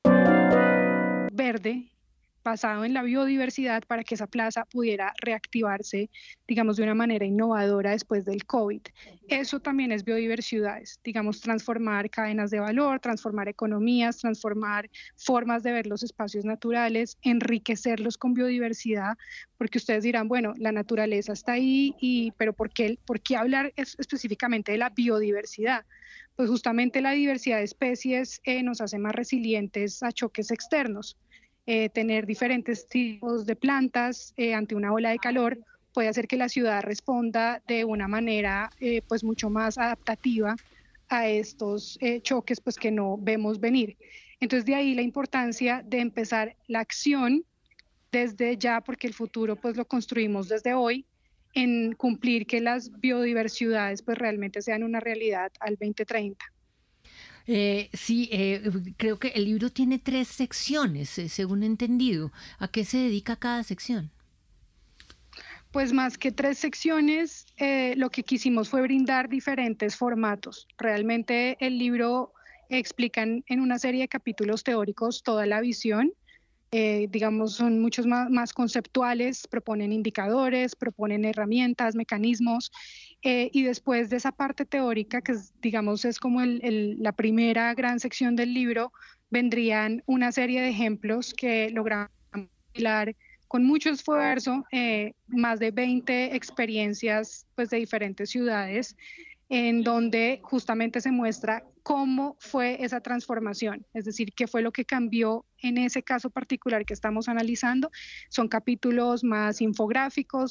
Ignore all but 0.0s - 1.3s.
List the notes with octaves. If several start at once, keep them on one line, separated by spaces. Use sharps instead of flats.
F#3 B3 C#4 C5 D5
D#4 F5
B4 D#5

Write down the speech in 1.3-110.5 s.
verde basado en la biodiversidad para que esa plaza pudiera reactivarse, digamos, de una manera innovadora después del COVID. Eso también es biodiversidades, digamos, transformar cadenas de valor, transformar economías, transformar formas de ver los espacios naturales, enriquecerlos con biodiversidad, porque ustedes dirán, bueno, la naturaleza está ahí, pero ¿por qué, por qué hablar específicamente de la biodiversidad? Pues justamente la diversidad de especies eh, nos hace más resilientes a choques externos eh, tener diferentes tipos de plantas eh, ante una ola de calor puede hacer que la ciudad responda de una manera eh, pues mucho más adaptativa a estos choques pues que no vemos venir. Entonces de ahí la importancia de empezar la acción desde ya porque el futuro pues lo construimos desde hoy en cumplir que las biodiversidades pues realmente sean una realidad al 2030. Eh, sí, eh, creo que el libro tiene tres secciones, eh, según he entendido. ¿A qué se dedica cada sección? Pues más que tres secciones, lo que quisimos fue brindar diferentes formatos. Realmente el libro explica en una serie de capítulos teóricos toda la visión digamos, son muchos más, conceptuales, proponen indicadores, proponen herramientas, mecanismos, eh, y después de esa parte teórica, que digamos es como la primera gran sección del libro, vendrían una serie de ejemplos que logramos compilar con mucho esfuerzo, eh, más de 20 experiencias pues, de diferentes ciudades en donde justamente se muestra cómo fue esa transformación, es decir, qué fue lo que cambió en ese caso particular que estamos analizando. Son capítulos más infográficos,